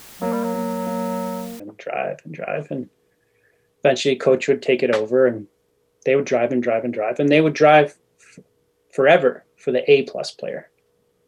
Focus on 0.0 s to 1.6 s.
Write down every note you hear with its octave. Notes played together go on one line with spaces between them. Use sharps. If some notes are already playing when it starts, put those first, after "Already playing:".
F#3 A#3
G3
F#3
A#3
A#3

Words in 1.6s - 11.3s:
and drive and drive, and eventually, coach would take it over, and they would drive and drive and drive, and they would drive f- forever for the A plus player